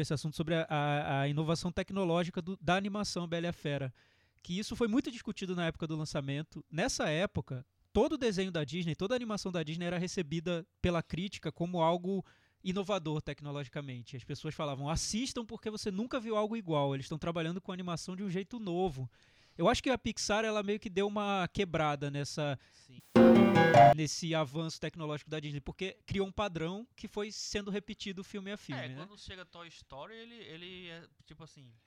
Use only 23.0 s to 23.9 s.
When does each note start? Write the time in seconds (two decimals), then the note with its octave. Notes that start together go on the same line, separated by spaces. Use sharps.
23.16 F#3 A#3 C4 F4
23.35 G3
23.55 E3 G3
23.74 C#3 D5 F5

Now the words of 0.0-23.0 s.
esse assunto, sobre a, a- inovação tecnológica do- da animação Bela e a Fera. Que isso foi muito discutido na época do lançamento. Nessa época, todo o desenho da Disney, toda a animação da Disney era recebida pela crítica como algo inovador tecnologicamente. As pessoas falavam: assistam porque você nunca viu algo igual. Eles estão trabalhando com animação de um jeito novo. Eu acho que a Pixar ela meio que deu uma quebrada nessa, Sim.